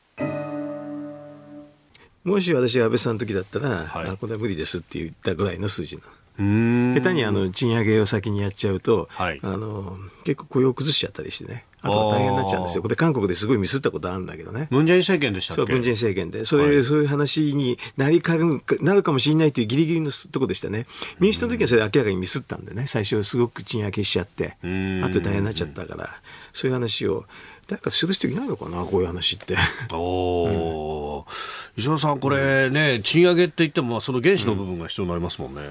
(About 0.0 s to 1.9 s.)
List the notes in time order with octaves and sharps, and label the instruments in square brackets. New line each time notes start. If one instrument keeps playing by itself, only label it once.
[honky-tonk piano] G#2 D3 D4 D#5 B6 D#7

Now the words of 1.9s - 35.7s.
もし私が安倍さんの時だったら、はい、あこれは無理ですって言ったぐらいの数字なの。下手にあの賃上げを先にやっちゃうと、はい、あの結構雇用を崩しちゃったりしてね。あと大変になっちゃうんですよ。これ韓国ですごいミスったことあるんだけどね。ムンジェイン政権でしたっけ？そう、ムンジェイン政権で。それ、はい、そういう話になりかなるかもしれないというギリギリのとこでしたね。民主党の時はそれ明らかにミスったんでね。最初すごく賃上げしちゃって、あと大変になっちゃったから、そういう話を。誰かする人いないのかな、こういう話って。おうん、石野さん、これね、賃上げって言っても、その原資の部分が必要になりますもんね。